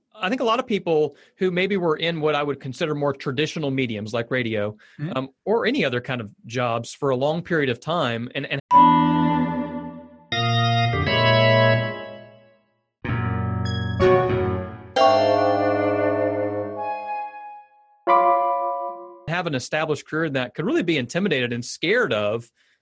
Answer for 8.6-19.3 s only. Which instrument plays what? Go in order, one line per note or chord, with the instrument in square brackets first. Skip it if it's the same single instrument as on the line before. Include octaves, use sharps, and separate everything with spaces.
[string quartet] E2 D4 [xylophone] B5
[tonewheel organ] A#2 F5 D#6 A#6
F2 D3 G4
A#2 G#3 C#5 E5 B5
[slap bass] F#2 A#2
[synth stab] G#6
[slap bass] D#2 B2 [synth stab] F#4 C#5
[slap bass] F#2 A2
[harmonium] G#2 [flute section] D4 [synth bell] C5 E5 C#6 [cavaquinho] F5 G5
[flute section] G#5
[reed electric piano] F4 C#5 F5 B5 C6 D6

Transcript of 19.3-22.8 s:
have an established career in that could really be intimidated and scared of